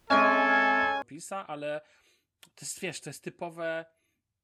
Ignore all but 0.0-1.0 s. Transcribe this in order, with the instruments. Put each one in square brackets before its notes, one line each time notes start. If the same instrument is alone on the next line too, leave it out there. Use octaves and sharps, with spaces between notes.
[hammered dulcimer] G#3 C#4 [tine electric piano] C4 D#5 E5 [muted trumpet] A4 [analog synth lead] G#5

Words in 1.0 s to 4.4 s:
pisa, ale to jest, wiesz, to jest typowe